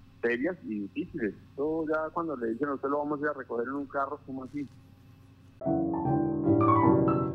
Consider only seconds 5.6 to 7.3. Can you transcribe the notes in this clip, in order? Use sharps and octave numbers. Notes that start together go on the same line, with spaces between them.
E5
F#1 E2 C#3 F#5
A5
E1 E2 D3 G5
A1 G2 E3 G3
D6
C#6
B5
F#1 E2 B2 G3 A5
E6